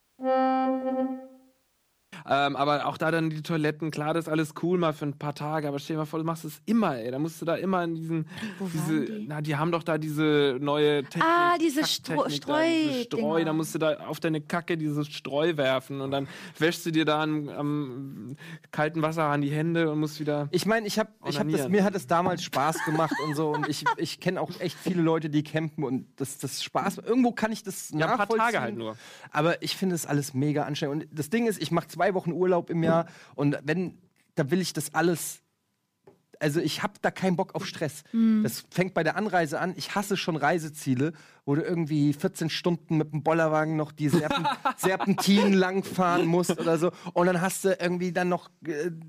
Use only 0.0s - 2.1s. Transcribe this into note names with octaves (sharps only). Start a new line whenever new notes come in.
C4
C4
C4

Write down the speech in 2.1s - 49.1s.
Ähm, aber auch da dann die Toiletten, klar, das ist alles cool mal für ein paar Tage, aber stell dir mal vor, du machst es immer, ey. Da musst du da immer in diesen, diese, waren die? na, die haben doch da diese neue Technik. Ah, diese Stro- da, diese Streu- Streu, Dinger. da musst du da auf deine Kacke dieses Streu werfen und dann wäschst du dir da am, am kalten Wasserhahn die Hände und musst wieder. Ich meine, ich habe, ich hab das, mir hat es damals Spaß gemacht und so. Und ich, ich kenne auch echt viele Leute, die campen und das, das Spaß. Irgendwo kann ich das Ja, ein paar nachvollziehen. Tage halt nur. Aber ich finde es alles mega anstrengend. Und das Ding ist, ich mache zwei Wochen Urlaub im Jahr und wenn, da will ich das alles. Also ich habe da keinen Bock auf Stress. Das fängt bei der Anreise an. Ich hasse schon Reiseziele, wo du irgendwie 14 Stunden mit dem Bollerwagen noch die Serpen Serpentinen langfahren musst oder so. Und dann hast du irgendwie dann noch, äh,